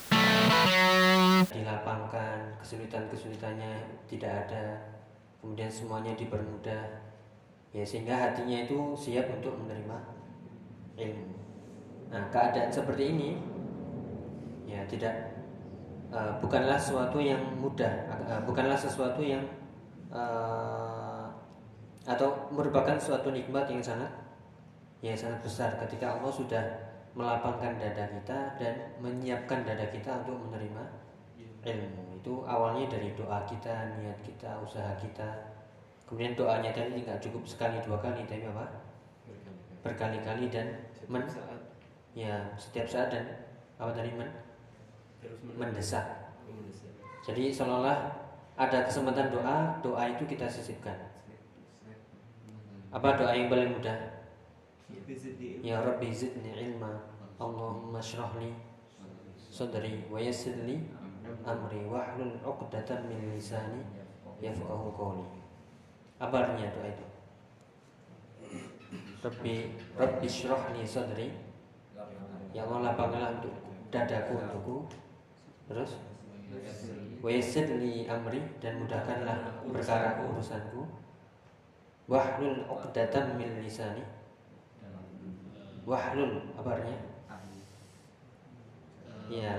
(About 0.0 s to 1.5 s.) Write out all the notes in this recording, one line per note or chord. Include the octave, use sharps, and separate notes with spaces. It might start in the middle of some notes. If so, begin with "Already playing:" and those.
B1 A3
A3 B4
F#3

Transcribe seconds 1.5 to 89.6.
dilapangkan kesulitan-kesulitannya tidak ada. Kemudian semuanya dipermudah. Ya sehingga hatinya itu siap untuk menerima ilmu. Nah keadaan seperti ini ya tidak eh, bukanlah sesuatu yang mudah eh, bukanlah sesuatu yang eh, atau merupakan suatu nikmat yang sangat ya sangat besar ketika Allah sudah melapangkan dada kita dan menyiapkan dada kita untuk menerima ilmu itu awalnya dari doa kita niat kita usaha kita. Kemudian doanya tadi nggak cukup sekali dua kali tapi apa? Berkali-kali. Dan men setiap saat. ya setiap saat dan apa tadi men terus mendesak. Mendesak. Jadi seolah-olah ada kesempatan doa doa itu kita sisipkan. Apa doa yang paling mudah? Ya Rabbi zidni ilma. Allahumma shrah li sadri wa yassir li amri wahlul 'uqdatam min lisani yafqahu qawli. Apa artinya doa itu? Rabbi shrah li sadri. Ya Allah lapangkanlah untuk dadaku untukku. Terus wa yassir li amri dan mudahkanlah perkara urusanku. Wahlul 'uqdatam min lisani. Wahlul apa artinya? Ya,